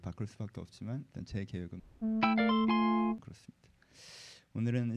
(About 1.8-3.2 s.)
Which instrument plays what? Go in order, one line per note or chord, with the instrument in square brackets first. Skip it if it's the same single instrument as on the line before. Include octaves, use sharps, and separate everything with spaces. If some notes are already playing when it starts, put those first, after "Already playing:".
[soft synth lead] A3
[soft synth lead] A3 [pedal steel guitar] E4 G5 E6
[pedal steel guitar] A#4 D5 F5
A4 C6
F4 G#5 C6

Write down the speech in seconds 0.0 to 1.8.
바꿀 수밖에 없지만 일단 제 계획은